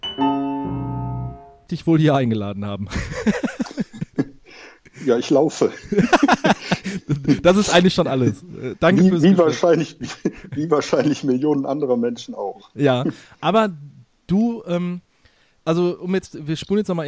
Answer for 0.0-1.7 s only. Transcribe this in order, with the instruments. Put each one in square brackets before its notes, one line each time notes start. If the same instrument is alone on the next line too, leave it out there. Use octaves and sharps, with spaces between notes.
[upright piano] F#7
C#3 A5
[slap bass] B1 D#3 F3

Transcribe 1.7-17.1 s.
dich wohl hier eingeladen haben? Ja, ich laufe. das ist eigentlich schon alles. Äh, Danke Wie, fürs wie, Gespräch. wahrscheinlich, wie wahrscheinlich Millionen anderer Menschen auch. Ja, aber du, ähm, also um jetzt, wir spulen jetzt nochmal